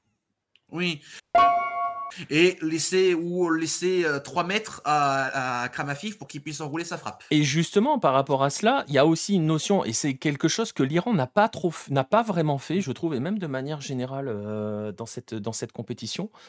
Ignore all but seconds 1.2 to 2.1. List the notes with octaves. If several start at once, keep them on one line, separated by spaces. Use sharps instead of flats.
F5 C#6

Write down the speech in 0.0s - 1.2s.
Oui,